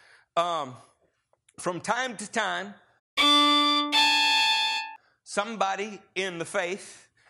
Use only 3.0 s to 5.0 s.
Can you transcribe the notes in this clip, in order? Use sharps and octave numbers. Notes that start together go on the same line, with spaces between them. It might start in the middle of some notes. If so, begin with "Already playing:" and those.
D4 D6
G#5 A5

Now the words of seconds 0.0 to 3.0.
Um, from time to time,